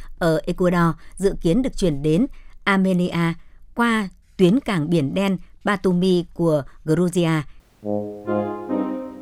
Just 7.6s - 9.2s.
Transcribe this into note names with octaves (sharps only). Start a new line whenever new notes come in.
G#2
G#2 F4 G#4
G2 C4 D#4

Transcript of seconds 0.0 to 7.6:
ở Ecuador dự kiến được chuyển đến Armenia qua tuyến cảng biển đen Batumi của Georgia.